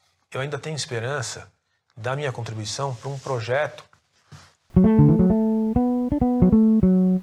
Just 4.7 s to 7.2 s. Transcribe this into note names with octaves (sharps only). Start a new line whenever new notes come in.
F#3
A3
D3
E3
F#3
A3
B3
D4
B3
F#3
A3
F#3